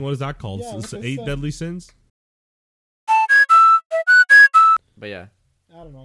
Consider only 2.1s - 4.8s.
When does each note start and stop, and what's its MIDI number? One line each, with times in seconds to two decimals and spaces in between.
3.09 3.25 81
3.29 3.43 92
3.50 3.75 88
3.92 4.01 76
4.07 4.22 90
4.30 4.45 92
4.54 4.74 88